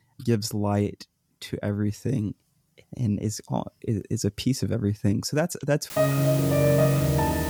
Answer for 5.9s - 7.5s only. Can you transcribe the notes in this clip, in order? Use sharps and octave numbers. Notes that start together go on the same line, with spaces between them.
C#3 D#5
E3
D#5
F#2
D5
F#1
E3 D#5
D#2
C#3 A5